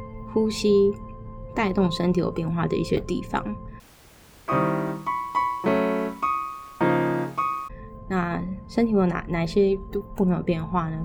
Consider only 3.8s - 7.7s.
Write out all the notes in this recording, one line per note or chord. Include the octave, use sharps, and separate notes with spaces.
D#3 G3 C4 E4 C#6 D#6
B5 C#6
B5 C#6
F#3 A3 C#4
C#6 D#6
C#3 F3 A#3 D#4
C#6 D#6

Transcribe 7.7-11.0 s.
那身体有哪哪些部部分有变化呢？